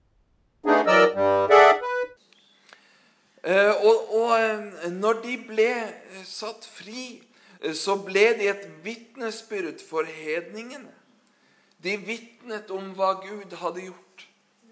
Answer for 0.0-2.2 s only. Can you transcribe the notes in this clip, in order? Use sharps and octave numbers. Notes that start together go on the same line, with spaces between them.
A3 B3 D4 D#4 G#4
E3 F#3 A#4 D5 D#5 E6
G2 G3
G#4 A4 D5 E5 F#5
B4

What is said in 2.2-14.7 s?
Eh, og, og, eh, når de ble eh, satt fri, så ble de et vitnesbyrd for hedningene. De vitnet om hva Gud hadde gjort.